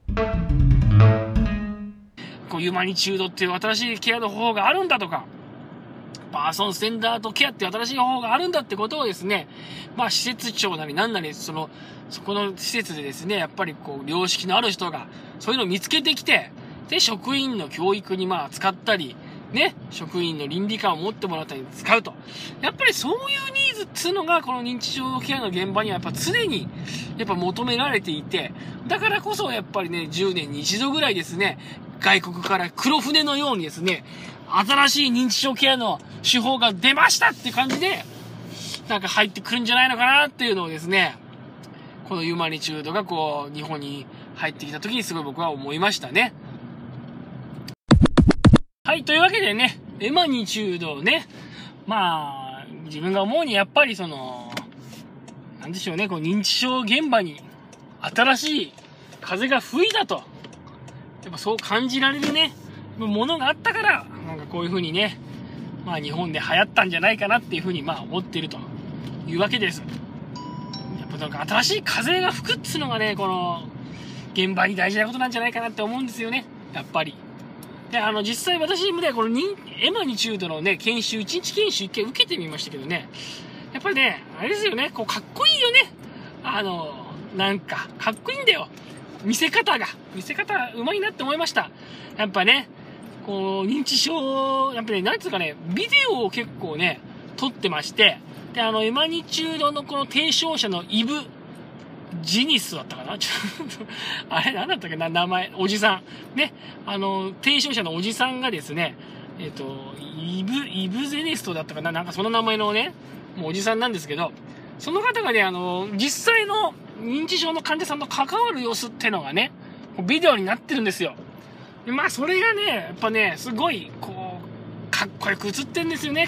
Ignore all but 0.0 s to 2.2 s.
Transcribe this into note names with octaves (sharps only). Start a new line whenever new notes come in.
G#3
A3
E3
D3
C#3
B2
A2
G#2
A2
A3
G#3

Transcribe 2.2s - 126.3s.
こう、ユマニチュードっていう新しいケアの方法があるんだとか、パーソンセンダードケアっていう新しい方法があるんだってことをですね、まあ施設長なり何なり、その、そこの施設でですね、やっぱりこう、良識のある人が、そういうのを見つけてきて、で、職員の教育にまあ使ったり、ね、職員の倫理観を持ってもらったり使うと。やっぱりそういうニーズっていうのが、この認知症ケアの現場にはやっぱ常に、やっぱ求められていて、だからこそやっぱりね、10年に一度ぐらいですね、外国から黒船のようにですね、新しい認知症ケアの手法が出ましたって感じで、なんか入ってくるんじゃないのかなっていうのをですね、このユーマニチュードがこう、日本に入ってきた時にすごい僕は思いましたね。はい、というわけでね、エマニチュードをね、まあ、自分が思うにやっぱりその、なんでしょうね、こう認知症現場に新しい風が吹いたと。やっぱそう感じられるね、ものがあったから、なんかこういう風にね、まあ日本で流行ったんじゃないかなっていう風にまあ思ってるというわけです。やっぱなんか新しい風が吹くっつうのがね、この現場に大事なことなんじゃないかなって思うんですよね。やっぱり。で、あの、実際私もね、この エマニチュードのね、研修、1日研修一回受けてみましたけどね、やっぱりね、あれですよね、こう、かっこいいよね。あの、なんか、かっこいいんだよ。見せ方が。見せ方、うまいなって思いました。やっぱね、こう、認知症、やっぱね、なんつうかね、ビデオを結構ね、撮ってまして、で、あの、エマニチュードのこの提唱者のイブ、ジニスだったかな？ちょっとあれ、なんだったっけな、名前、おじさん。ね、あの、提唱者のおじさんがですね、えっ、ー、と、イブ、イブゼネストだったかな？なんかその名前のね、もうおじさんなんですけど、その方がね、あの、実際の認知症の患者さんと関わる様子ってのがね、ビデオになってるんですよ。まあ、それがね、やっぱね、すごい、こう、かっこよく映ってんですよね。